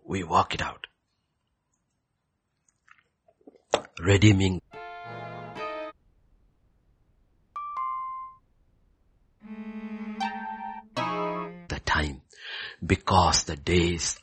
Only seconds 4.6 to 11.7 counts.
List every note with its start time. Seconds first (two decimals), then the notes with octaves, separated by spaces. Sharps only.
4.73 F4 A4
5.03 A#2 E3 G#3
5.55 D#4 E4 A4 D#5 G5
7.56 D6
7.77 C6
9.43 G#3 A3
10.20 G5 A5 A#5
10.97 F3 D#4 E4 G#4 B5 C#6 E6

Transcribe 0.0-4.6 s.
we work it out. Redeeming